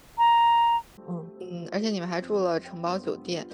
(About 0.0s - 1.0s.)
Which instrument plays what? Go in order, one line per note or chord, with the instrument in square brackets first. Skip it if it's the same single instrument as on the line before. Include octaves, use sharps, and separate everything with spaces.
[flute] A#5